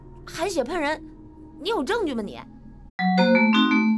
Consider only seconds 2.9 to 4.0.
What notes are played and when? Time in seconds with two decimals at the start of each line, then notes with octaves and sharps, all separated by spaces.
2.99 F#3
3.18 A#3 F#4 C5
3.35 A3
3.53 C4 D#4 F#4
3.71 A3